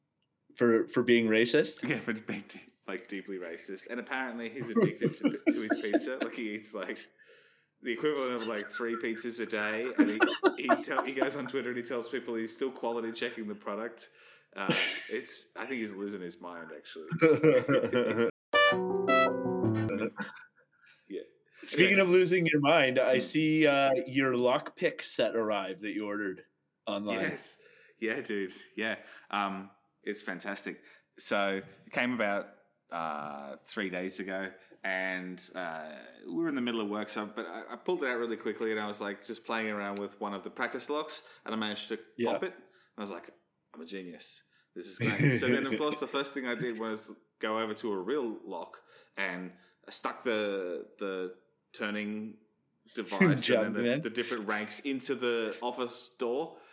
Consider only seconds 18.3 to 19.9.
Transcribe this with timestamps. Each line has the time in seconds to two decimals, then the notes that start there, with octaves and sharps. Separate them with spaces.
18.54 B4 D5
18.72 F#3
18.90 G4
19.08 C4 E5
19.26 B4
19.45 F#3
19.63 A2